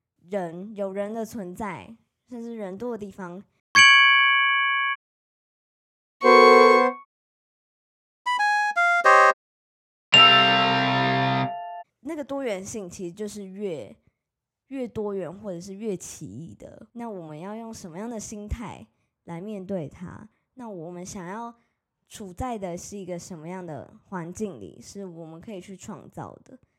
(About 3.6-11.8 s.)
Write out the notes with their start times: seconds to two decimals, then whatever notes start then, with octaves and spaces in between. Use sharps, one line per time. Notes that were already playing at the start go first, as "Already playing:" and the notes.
3.75 C#6 G#6 C#7 D7 F#7
6.24 B3 F#4 A4 A#4 C5 C#6
8.26 B5
8.39 G#5
8.76 F5
9.05 G4 C5 C#5 D#5
10.14 C3 G3 A4 E5 F5 F7